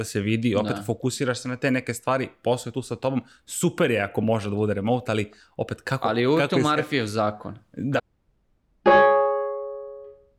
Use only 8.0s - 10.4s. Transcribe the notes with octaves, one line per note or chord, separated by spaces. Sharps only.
G#4 C#5